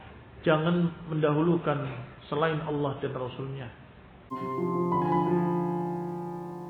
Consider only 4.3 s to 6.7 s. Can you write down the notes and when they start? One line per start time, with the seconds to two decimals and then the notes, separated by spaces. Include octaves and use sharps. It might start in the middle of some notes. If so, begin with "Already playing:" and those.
Already playing: C3 C6
4.41 C3
4.58 F3
4.75 F3
4.92 D3 B5
5.02 G#5
5.09 F3 B5
5.27 F3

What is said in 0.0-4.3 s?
Jangan mendahulukan selain Allah dan Rasulnya.